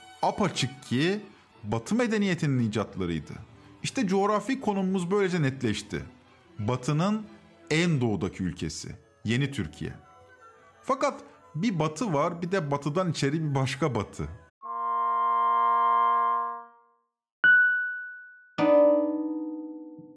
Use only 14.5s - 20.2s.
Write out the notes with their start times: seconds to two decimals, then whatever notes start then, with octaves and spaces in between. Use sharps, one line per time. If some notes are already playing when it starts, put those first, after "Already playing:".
14.64 A#3 C6
17.44 F#6
18.58 B3 D4 D#4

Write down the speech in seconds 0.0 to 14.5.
apaçık ki Batı medeniyetinin icatlarıydı. İşte coğrafi konumumuz böylece netleşti. Batı'nın en doğudaki ülkesi, yeni Türkiye. Fakat bir batı var bir de batıdan içeri bir başka batı.